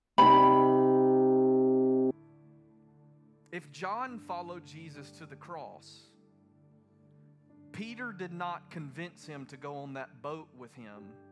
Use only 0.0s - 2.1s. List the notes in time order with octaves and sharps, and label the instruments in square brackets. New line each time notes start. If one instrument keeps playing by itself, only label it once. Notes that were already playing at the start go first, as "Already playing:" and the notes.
[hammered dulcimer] C3 D#4 [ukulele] B5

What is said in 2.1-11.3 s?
If John followed Jesus to the cross, Peter did not convince him to go on that boat with him